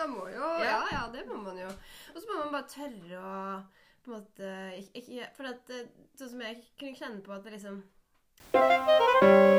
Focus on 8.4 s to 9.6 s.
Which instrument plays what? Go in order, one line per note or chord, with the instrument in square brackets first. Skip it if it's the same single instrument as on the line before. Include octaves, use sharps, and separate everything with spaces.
[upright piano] C4 [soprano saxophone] F5
[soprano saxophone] E5
F5
D#5
A#4
B4
C5
[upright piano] G3 [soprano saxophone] C#5